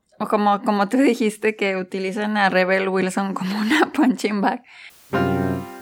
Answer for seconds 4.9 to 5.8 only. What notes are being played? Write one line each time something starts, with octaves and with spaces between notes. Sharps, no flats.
F#2 C3 G3 C4 F4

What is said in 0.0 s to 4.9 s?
o como, como tú dijiste, que utilizan a Rebel Wilson como una punching bag.